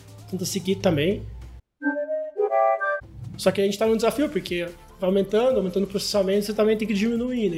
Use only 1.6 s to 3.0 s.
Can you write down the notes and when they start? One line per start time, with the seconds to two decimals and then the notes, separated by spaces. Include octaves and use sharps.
1.81 C#4 D4 C5 G6
1.95 D5
2.07 D#5
2.37 G4 G#4 B4 G5
2.49 C#5 E5 G5 D6
2.79 D5 D6 G6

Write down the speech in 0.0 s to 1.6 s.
tenta seguir também.